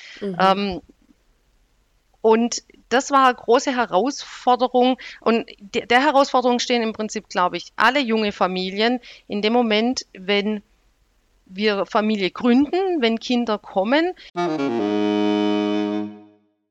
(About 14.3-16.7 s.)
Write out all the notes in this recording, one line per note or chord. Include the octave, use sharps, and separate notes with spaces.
F3
D#3
C#3
A#2
G#2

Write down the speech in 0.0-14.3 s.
Mhm. Ähm, und das war eine große Herausforderung. Und der, der Herausforderung stehen im Prinzip, glaube ich, alle junge Familien in dem Moment, wenn wir Familie gründen, wenn Kinder kommen,